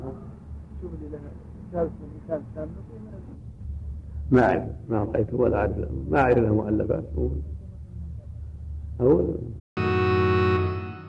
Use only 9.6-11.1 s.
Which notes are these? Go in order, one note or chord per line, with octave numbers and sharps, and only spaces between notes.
F#2 A2 D#3 F#4 D#6 E6